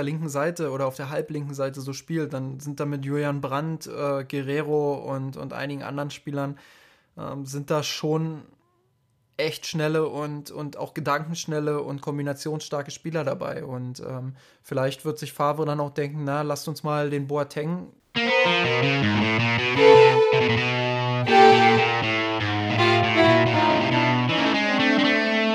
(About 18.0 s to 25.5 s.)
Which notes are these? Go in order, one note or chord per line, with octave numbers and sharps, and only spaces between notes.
A#3
B3 A#4 C5
F3
B2
C#3
G#2
A#2
A2
A#2
B2
C#3 A4 B4
C3
C3
B2
A#2
B2
A#2 G4 A4
A#2
A#2
A2
G#2
A#2
A2 F4 G4
A2
E4 F#4
A2
A#2
A#2
A2 D#4 F4
C#3
C3
B2 D4 E4
E3 C#4 D#4
A#3
A3
G#3
C4 D4
A3
G#3
A3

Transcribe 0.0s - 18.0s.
linken Seite oder auf der halblinken Seite so spielt, dann sind da mit Julian Brandt, äh, Guerrero und, und einigen anderen Spielern, ähm, sind da schon echt schnelle und, und auch gedankenschnelle und kombinationsstarke Spieler dabei. Und ähm, vielleicht wird sich Favre dann auch denken, na, lasst uns mal den Boateng